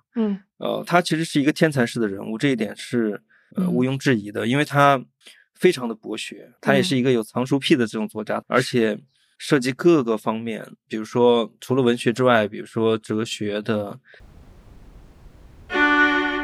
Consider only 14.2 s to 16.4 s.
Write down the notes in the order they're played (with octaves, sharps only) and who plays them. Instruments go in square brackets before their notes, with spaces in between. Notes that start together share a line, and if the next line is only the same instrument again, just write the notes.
[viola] D4 F#4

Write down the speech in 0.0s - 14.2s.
嗯，呃，他其实是一个天才式的人物，这一点是呃毋庸置疑的，因为他非常的博学，他也是一个有藏书癖的这种作家，而且。涉及各个方面，比如说除了文学之外，比如说哲学的、